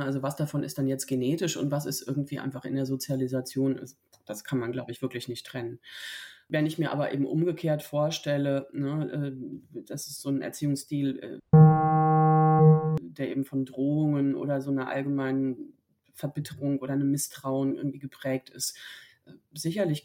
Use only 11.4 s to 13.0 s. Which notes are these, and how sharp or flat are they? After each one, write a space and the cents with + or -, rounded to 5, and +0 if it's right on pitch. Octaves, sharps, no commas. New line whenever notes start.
D#3 +10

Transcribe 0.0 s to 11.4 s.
also was davon ist dann jetzt genetisch und was ist irgendwie einfach in der Sozialisation, das kann man, glaube ich, wirklich nicht trennen. Wenn ich mir aber eben umgekehrt vorstelle, ne, äh, das ist so ein Erziehungsstil, äh,